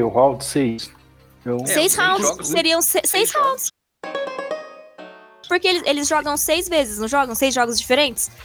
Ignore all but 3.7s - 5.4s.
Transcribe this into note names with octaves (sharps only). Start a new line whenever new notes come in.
F#3 C4 D#4 C#5
C#5
C5
C#5
D#5
F#3 A3 D#4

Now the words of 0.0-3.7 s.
O Round 6? Eu... Seis é, rounds jogos, seriam se, seis, seis rounds, jogos.